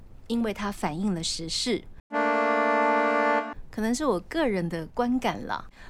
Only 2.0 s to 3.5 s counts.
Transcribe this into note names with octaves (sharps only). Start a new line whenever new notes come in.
A3 A#3 D4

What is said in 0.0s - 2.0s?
因为它反映了时事，